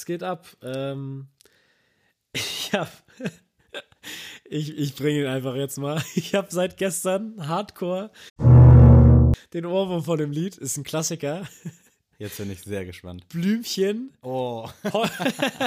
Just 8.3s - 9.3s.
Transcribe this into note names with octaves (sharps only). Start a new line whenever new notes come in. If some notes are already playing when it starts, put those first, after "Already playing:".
D#2 B2